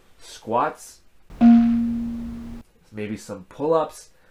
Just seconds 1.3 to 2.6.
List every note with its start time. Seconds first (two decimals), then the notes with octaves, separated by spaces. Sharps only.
1.41 A#3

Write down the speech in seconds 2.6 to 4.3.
maybe some pull ups,